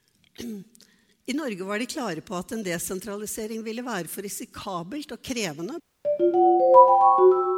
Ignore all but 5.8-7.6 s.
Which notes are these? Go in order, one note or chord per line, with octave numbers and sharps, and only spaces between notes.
D5
F4
F#5
C5
B5
G5
C#6
F#4
E6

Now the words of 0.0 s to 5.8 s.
I Norge var de klare på at en desentralisering ville være for risikabelt og krevende,